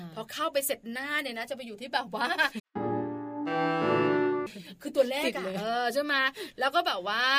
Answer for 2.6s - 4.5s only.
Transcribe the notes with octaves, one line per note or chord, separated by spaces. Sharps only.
A#2 G3 D4 G#4
E3 G5
A#2 D3 A3 D4 F#4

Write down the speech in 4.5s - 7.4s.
คือตัวแรกอะเออใช่ไหมแล้วก็แบบว่า